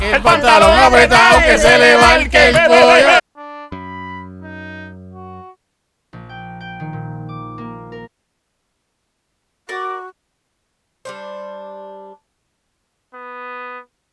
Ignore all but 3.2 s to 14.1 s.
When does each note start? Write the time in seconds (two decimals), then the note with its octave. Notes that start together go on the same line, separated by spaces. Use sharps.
3.37 D4
3.72 F#2 B5
4.42 D#4
5.13 F#4
6.13 A#1
6.29 G5
6.60 G5
6.80 D#3
6.93 A#2
7.29 D6
7.58 A#3
7.92 A#4
9.69 F#4 A#4 D5
11.05 G3 D4 C5
13.14 B3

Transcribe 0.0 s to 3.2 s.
El pantalón apretado que se le marque el ve, ve,